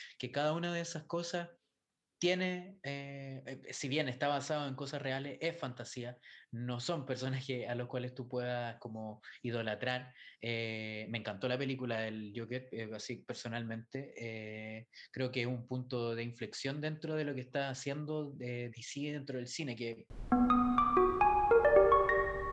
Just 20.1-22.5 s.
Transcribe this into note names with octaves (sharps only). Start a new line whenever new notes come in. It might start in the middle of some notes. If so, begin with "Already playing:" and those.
B3
D#6
D6
F#4
G#5
A#4
D5
G4
C#6
A#6